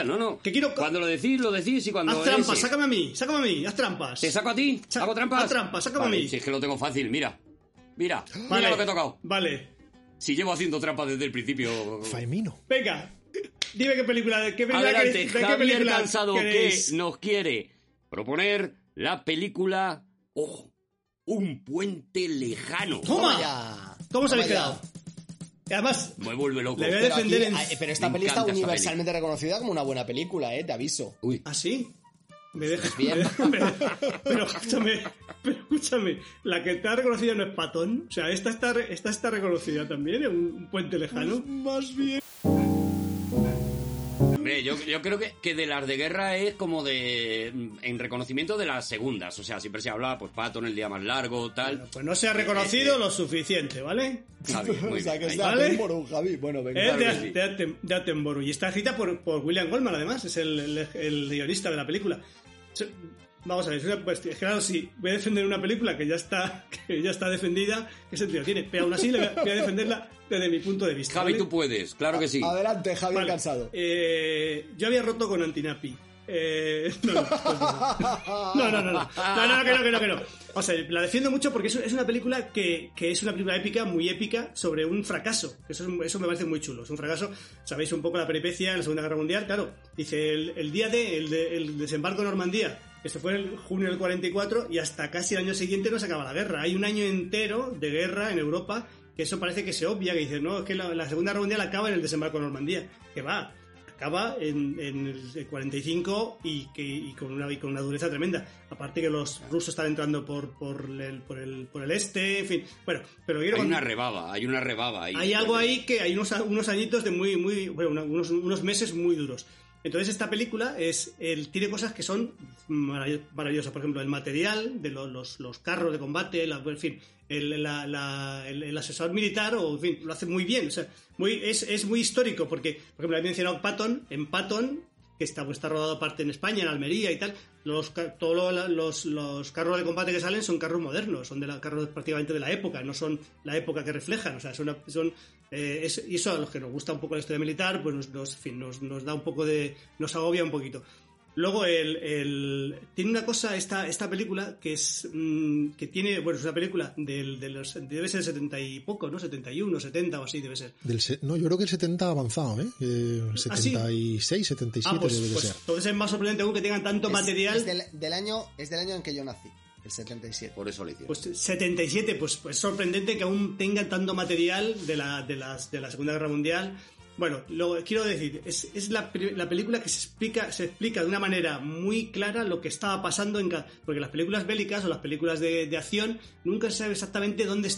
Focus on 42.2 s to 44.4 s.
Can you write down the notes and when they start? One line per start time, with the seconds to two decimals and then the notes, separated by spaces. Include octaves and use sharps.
42.44 F#2 D#3 G#3 C#4
43.32 C#2 B2 B3
44.20 C#3 G#3 C#4 F#4